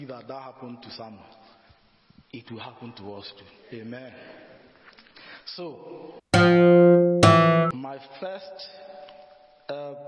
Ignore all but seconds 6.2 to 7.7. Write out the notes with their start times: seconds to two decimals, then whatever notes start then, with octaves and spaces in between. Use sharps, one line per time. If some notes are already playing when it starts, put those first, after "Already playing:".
6.34 F3
7.23 E3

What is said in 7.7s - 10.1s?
my first uh,